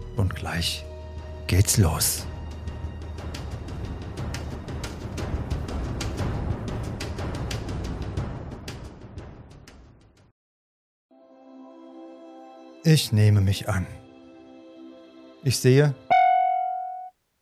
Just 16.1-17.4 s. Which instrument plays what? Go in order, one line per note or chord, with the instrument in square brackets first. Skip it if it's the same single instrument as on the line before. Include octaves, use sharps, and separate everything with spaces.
[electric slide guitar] F5 F#5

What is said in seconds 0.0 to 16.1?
und gleich geht's los. Ich nehme mich an. Ich sehe